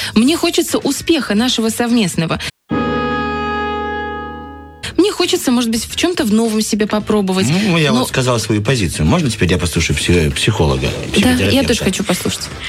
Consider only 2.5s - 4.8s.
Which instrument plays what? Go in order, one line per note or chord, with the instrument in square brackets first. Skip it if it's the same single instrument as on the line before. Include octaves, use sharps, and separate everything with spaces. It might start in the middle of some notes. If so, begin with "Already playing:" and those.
[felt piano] D#2 B3 C#4 [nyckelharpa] G#4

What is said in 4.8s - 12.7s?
Мне хочется, может быть, в чем-то в новом себе попробовать. Ну, я Но- вот сказал свою позицию. Можно теперь я послушаю пси- психолога? Да, я тоже хочу послушать.